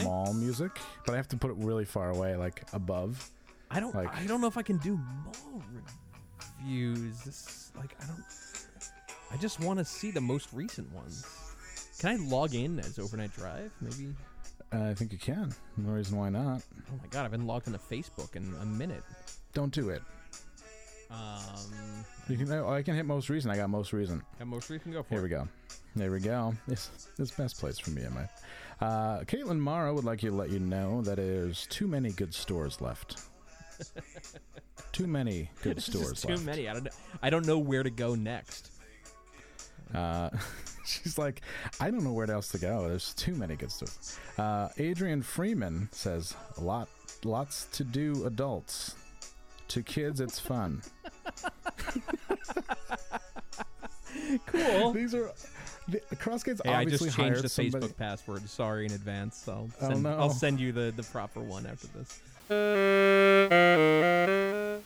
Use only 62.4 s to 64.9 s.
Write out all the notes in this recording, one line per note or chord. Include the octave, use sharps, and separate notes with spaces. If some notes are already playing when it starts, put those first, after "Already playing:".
G#3
G3
F3
D#3
F3
G3
G#3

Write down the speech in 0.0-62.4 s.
some mall music, but I have to put it really far away, like above. I don't. Like- I don't know if I can do mall reviews. This like I don't. I just want to see the most recent ones. Can I log in as Overnight Drive? Maybe. Uh, I think you can. No reason why not. Oh my god, I've been logged into Facebook in a minute. Don't do it. Um, You can. Oh, I can hit most recent. I got most recent. got most recent. Go for Here it. we go. There we go. This this best place for me and my. Uh, Caitlin Mara would like you to let you know that there's too many good stores left. too many good This stores too left. many. I don't. know- I don't know where to go next. Uh, She's like, I don't know where else to go. There's too many good stuff. Uh, Adrian Freeman says, a lot, lots to do, adults. To kids, it's fun. Cool. These are the, Crossgates Hey, I just changed hired the somebody. Facebook password. Sorry in advance. So Oh, send, no. I'll send you the, the proper one after this.